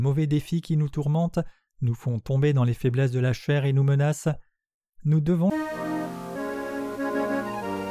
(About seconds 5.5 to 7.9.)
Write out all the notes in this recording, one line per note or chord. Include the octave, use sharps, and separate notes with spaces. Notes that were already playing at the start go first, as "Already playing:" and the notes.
Already playing: D#4 D#5
C3 F3 A#3
A#2 G#3 C#4 C#5
A#2 G#3 C#4 C#5
C#4 C#5
C#4 C#5
A#5
G#5
G2 G3 A#3 A#4 A#5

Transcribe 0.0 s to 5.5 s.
mauvais défis qui nous tourmentent, nous font tomber dans les faiblesses de la chair et nous menacent. Nous devons